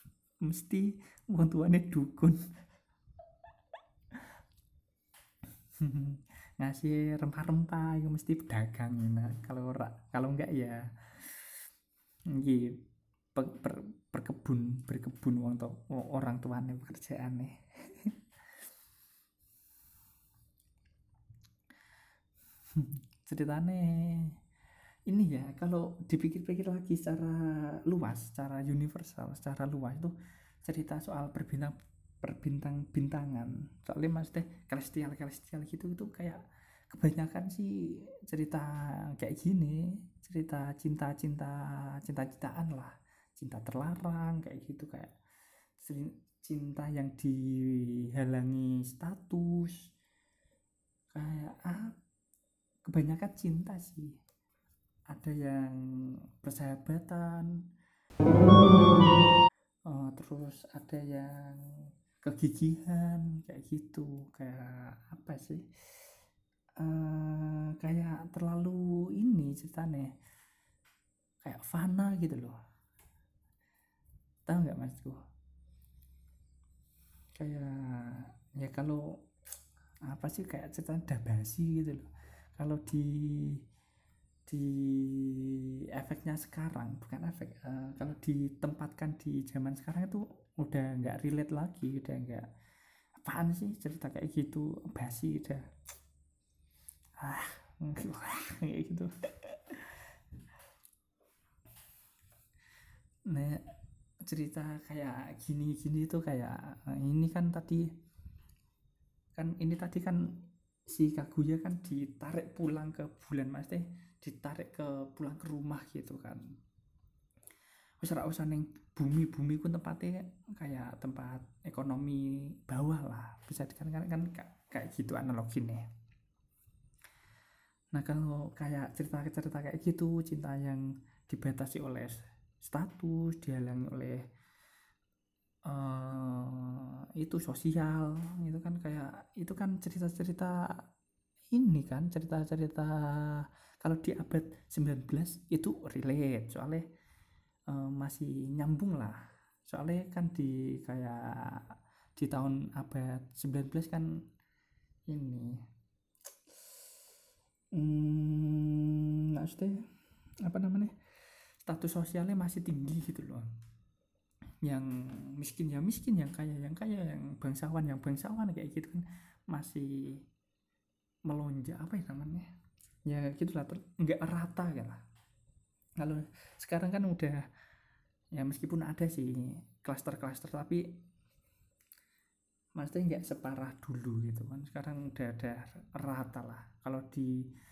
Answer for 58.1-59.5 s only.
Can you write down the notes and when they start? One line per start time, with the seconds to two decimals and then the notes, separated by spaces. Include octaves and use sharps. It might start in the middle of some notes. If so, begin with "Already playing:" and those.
58.20 D#3
58.26 E3
58.34 F3
58.41 F#3
58.48 G3 C#6
58.62 F#3 D6
58.77 F3 C#6
58.92 E3
58.99 B5
59.06 F3 A#5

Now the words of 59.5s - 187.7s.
uh, terus ada yang kegigihan kayak gitu. Kayak apa sih? Uh, kayak terlalu ini ceritanya. Kayak fana gitu loh. Tahu nggak masku? Kayak ya kalau apa sih kayak cerita dabasi gitu loh. Kalau di di efeknya sekarang bukan efek uh, kalau ditempatkan di zaman sekarang itu udah nggak relate lagi udah nggak apaan sih cerita kayak gitu? Basi udah. Ah kayak gitu. Nah cerita kayak gini-gini itu kayak ini kan tadi kan ini tadi kan si Kaguya kan ditarik pulang ke bulan mas teh ditarik ke pulang ke rumah gitu kan wis ora usah bumi bumi ku tempatnya kayak tempat ekonomi bawah lah. Bisa dikatakan kan kayak gitu analoginya. Nah kalau kayak cerita-cerita kayak gitu cinta yang dibatasi oleh status dihalangi oleh uh, itu sosial itu kan kayak itu kan cerita-cerita ini kan cerita-cerita kalau di abad 19 itu relate. Soalnya uh, masih nyambung lah. Soalnya kan di kayak di tahun abad 19 kan ini hmm, maksudnya apa namanya status sosialnya masih tinggi gitu loh. Yang miskin ya miskin yang kaya yang kaya yang bangsawan yang bangsawan kayak gitu kan masih melonjak apa ya namanya? Ya gitulah nggak rata kan lah kalau sekarang kan udah ya meskipun ada sih klaster-klaster tapi maksudnya nggak separah dulu gitu kan. Sekarang udah ada rata lah. Kalau di